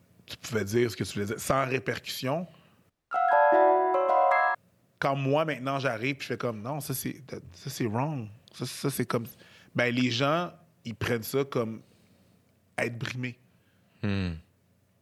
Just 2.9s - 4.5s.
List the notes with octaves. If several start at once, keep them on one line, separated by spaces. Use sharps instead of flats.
F5 F#5 E6 F6
D5 A5 B5 G6 G#6
E4 F#4 E5 F#5 B5
C#5 C6 E6
D#5 F5 F#5 B5 C6
A#5 D6 E6 G#6 C7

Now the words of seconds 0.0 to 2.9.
tu pouvais dire ce que tu voulais dire sans répercussion.